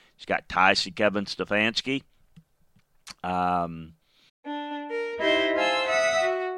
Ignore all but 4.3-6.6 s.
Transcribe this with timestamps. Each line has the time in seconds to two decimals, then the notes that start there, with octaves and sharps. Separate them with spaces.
4.44 D4
4.90 A#4
5.19 D#4 E4 G4 C5 D#5
5.54 C5 F5 G#5 A5 C6 E6
5.87 E5 F#5 D#6 E6
6.20 F#4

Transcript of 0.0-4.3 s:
He's got ties to Kevin Stefanski. Um,